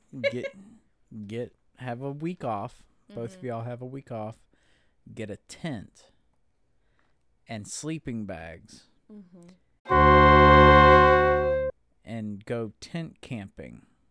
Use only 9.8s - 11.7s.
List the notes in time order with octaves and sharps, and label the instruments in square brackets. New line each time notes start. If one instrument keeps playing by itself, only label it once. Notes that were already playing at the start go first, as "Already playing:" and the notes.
[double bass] D2 [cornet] F#4 [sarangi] C5 [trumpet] C6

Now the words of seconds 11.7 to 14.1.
and go tent camping